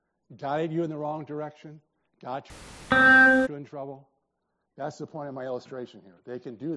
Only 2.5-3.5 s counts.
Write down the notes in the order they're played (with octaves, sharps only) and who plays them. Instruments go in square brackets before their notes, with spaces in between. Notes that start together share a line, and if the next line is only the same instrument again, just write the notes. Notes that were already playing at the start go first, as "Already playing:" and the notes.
[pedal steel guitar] C4